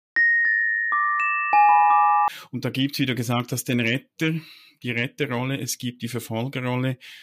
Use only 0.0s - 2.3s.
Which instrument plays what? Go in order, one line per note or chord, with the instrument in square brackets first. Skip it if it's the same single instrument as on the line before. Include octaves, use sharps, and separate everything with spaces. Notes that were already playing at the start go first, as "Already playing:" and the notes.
[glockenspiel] A#6
A6
D6
E7
G#5
B5
D6